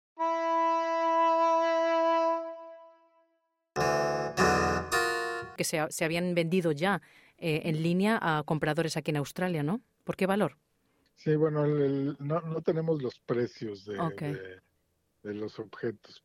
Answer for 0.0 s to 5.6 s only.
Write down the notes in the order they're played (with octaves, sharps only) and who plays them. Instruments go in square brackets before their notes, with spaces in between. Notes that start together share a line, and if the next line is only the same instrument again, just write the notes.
[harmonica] E4 B5
[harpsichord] D2 E3
B1 E2 B2 D3 E3 F#3
F4 F#4 A#4 D#6